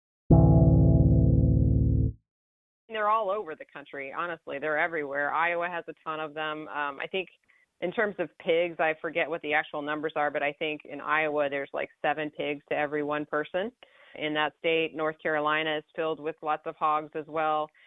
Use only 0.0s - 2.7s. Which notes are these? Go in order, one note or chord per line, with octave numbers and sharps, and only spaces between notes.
A1 D2 C3 E3